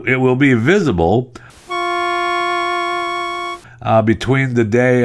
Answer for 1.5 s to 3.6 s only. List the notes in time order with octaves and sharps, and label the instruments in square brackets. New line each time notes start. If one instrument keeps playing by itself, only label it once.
[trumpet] F4 [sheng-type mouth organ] C#6